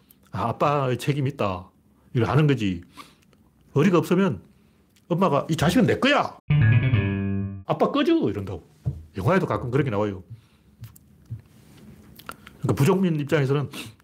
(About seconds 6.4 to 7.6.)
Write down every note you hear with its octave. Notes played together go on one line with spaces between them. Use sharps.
D3
A2
B2
C3
G2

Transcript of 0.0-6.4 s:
아, 아빠의 책임이 있다. 이걸 아는 거지. 의리가 없으면 엄마가 이 자식은 내 거야.